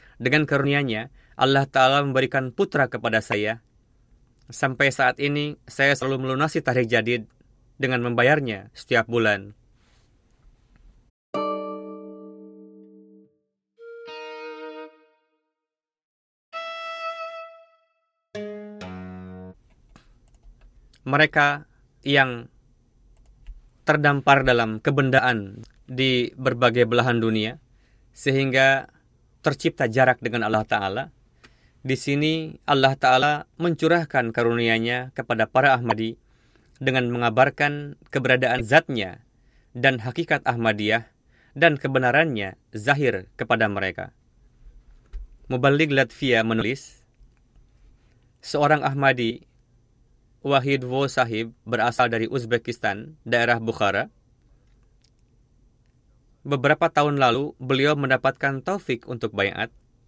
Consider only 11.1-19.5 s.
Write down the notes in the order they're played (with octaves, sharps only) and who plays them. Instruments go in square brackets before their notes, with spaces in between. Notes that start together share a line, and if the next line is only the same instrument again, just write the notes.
[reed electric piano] G3 D#4 A4 [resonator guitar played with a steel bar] D5
[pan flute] A#4
[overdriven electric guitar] D#4
[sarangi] E5
[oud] G#3
F#2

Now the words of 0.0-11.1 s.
Dengan karunia-Nya, Allah Ta'ala memberikan putra kepada saya. Sampai saat ini, saya selalu melunasi tarik jadid dengan membayarnya setiap bulan.